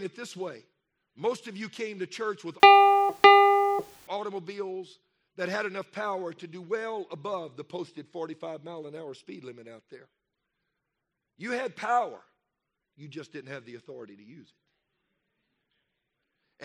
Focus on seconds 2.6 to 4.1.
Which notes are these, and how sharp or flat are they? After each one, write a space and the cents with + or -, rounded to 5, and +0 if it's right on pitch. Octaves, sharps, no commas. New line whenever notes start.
G4 +30
G4 +40